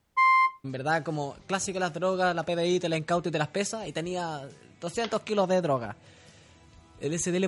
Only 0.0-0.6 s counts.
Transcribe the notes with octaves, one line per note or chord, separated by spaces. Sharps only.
C6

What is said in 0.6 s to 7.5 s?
en verdad como clásico las drogas, la PDI te la incauta y te las pesa y tenía 200 kilos de droga. El SD le